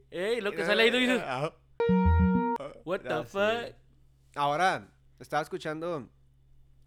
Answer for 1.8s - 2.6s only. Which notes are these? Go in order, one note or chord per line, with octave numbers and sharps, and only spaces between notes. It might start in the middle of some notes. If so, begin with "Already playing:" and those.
Already playing: A#4
F#3
E2
F#3
B3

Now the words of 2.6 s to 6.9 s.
what the ah, fuck. Ahora, estaba escuchando